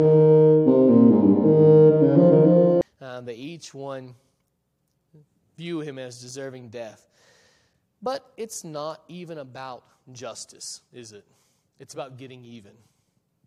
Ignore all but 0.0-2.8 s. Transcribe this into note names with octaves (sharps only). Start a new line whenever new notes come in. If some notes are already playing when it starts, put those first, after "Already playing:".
Already playing: D#3
C3
A#2
G#2
G2
G#2
D#3
D#3
C#3
F3
D#3
F3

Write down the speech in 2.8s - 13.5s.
Uh, they each one view him as deserving death. But it's not even about justice, is it? It's about getting even.